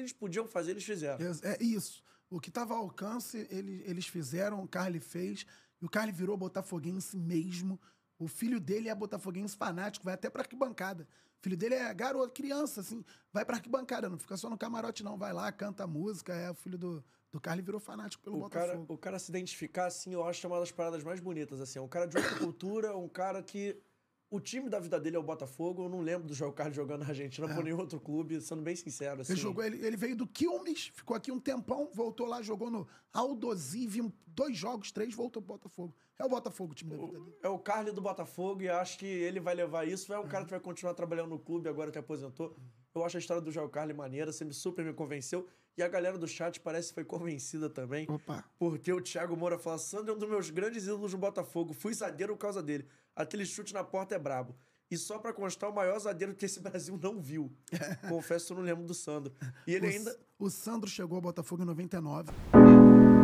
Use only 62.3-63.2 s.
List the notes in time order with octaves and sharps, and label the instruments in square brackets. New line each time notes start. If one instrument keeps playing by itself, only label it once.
[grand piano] B2 G#3 B3 D4 G#4